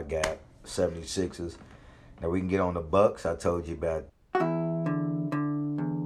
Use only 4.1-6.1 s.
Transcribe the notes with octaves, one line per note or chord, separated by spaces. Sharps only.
F#4
E2 E4
D3
D3
E2